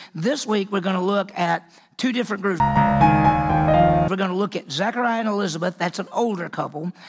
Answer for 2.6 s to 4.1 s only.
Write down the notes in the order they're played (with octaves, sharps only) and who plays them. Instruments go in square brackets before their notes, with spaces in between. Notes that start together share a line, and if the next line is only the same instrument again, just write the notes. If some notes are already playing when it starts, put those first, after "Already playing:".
Already playing: [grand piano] C#2 A#5
C#2 A#5
D#3 G#5
D#2 G#5
D#2 G5
D#5
F3 F5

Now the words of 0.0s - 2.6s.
This week, we're going to look at two different groups.